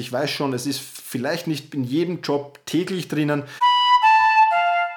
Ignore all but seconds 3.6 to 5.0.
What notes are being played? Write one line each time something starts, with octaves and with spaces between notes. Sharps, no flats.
B5
A5
F5